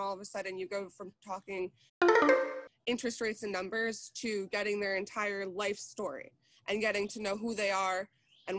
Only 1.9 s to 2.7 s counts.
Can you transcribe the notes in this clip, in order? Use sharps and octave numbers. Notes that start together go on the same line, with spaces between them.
F4
A4
A#4
D4
C5